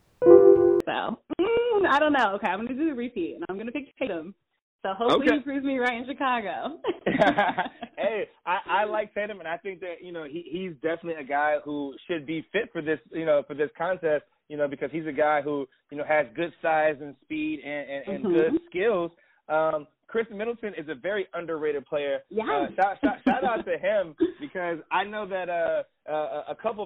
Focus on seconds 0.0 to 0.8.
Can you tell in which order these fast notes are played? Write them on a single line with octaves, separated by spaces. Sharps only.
B4 F4 G4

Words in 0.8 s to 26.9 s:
So mm, I don't know. Okay, I'm going to do the repeat and I'm going to pick Tatum. So hopefully Okay. he proves me right in Chicago. hey, I, I like Tatum, and I think that you know he he's definitely a guy who should be fit for this you know for this contest. You know because he's a guy who you know has good size and speed and and, and Mhm. good skills. Um, Khris Middleton is a very underrated player. Yes. Uh, shout, shout, shout out to him because I know that uh, uh, a couple